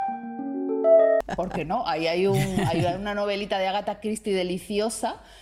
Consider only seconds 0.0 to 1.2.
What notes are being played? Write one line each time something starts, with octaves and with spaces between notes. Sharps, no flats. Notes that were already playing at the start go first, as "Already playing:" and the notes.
Already playing: G5
A#3
A#3
C#4
F#4
A4
C#4 E5
A4 D#5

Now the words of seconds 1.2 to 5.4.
¿Por qué no? Ahí hay, un, hay una novelita de Agatha Christie deliciosa